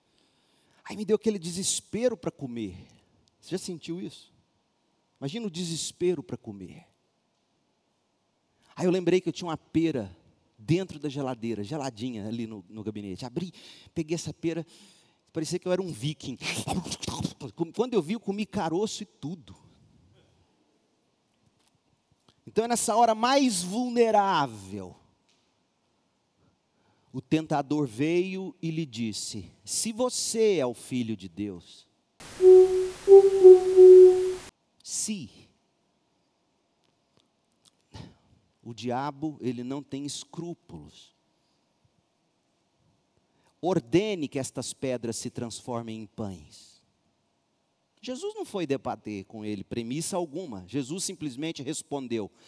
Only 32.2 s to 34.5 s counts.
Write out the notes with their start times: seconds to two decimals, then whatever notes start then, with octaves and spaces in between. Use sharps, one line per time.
32.42 F#4
33.09 G4
33.42 F#4
33.76 F#4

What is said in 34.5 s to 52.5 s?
se. O diabo, ele não tem escrúpulos. Ordene que estas pedras se transformem em pães. Jesus não foi debater com ele premissa alguma. Jesus simplesmente respondeu: